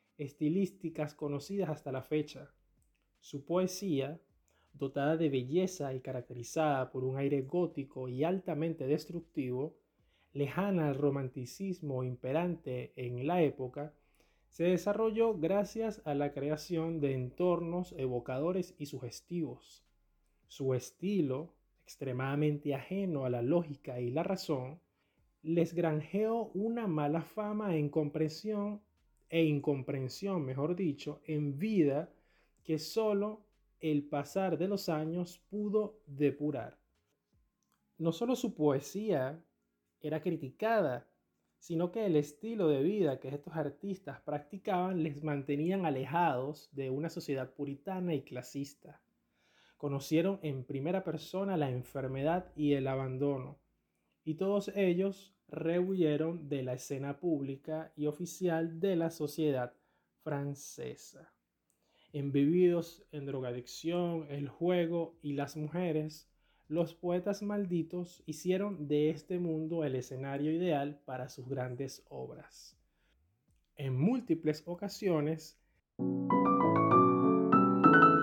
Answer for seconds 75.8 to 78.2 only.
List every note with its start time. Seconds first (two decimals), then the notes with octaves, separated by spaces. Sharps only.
75.99 B2 F#3 C#4
76.30 F#2 C#3 G3 B3 B5
76.45 D6
76.60 A2 E3 A3 C#4 B5
76.76 C#6
76.91 B2 F#3 C#4 D6
77.22 C#3 F#3 A3
77.52 B2 G3 C#4 E6
77.84 E2 D3 A3 C#4 E6
77.93 F#6
78.02 E6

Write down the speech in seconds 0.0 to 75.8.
estilísticas conocidas hasta la fecha. Su poesía, dotada de belleza y caracterizada por un aire gótico y altamente destructivo, lejana al romanticismo imperante en la época, se desarrolló gracias a la creación de entornos evocadores y sugestivos. Su estilo, extremadamente ajeno a la lógica y la razón, les granjeó una mala fama en comprensión e incomprensión, mejor dicho, en vida que solo el pasar de los años pudo depurar. No solo su poesía era criticada, sino que el estilo de vida que estos artistas practicaban les mantenían alejados de una sociedad puritana y clasista. Conocieron en primera persona la enfermedad y el abandono, y todos ellos rehuyeron de la escena pública y oficial de la sociedad francesa. Embebidos en drogadicción, el juego y las mujeres, los poetas malditos hicieron de este mundo el escenario ideal para sus grandes obras. En múltiples ocasiones